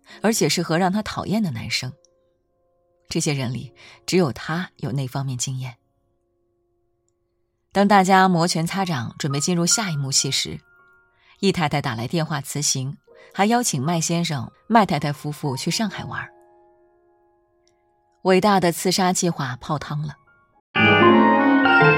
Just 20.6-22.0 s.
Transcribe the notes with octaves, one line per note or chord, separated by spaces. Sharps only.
G#2 E3 G3 A3 D4 G4 G#4
A3 C4 C#4 D#4 F4 C6
A#5
F#4
A#4 G5 F6 E7
D#3 A4 C5 F5 A5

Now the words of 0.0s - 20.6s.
而且是和让他讨厌的男生。这些人里，只有他有那方面经验。当大家摩拳擦掌，准备进入下一幕戏时，易太太打来电话辞行，还邀请麦先生、麦太太夫妇去上海玩。伟大的刺杀计划泡汤了。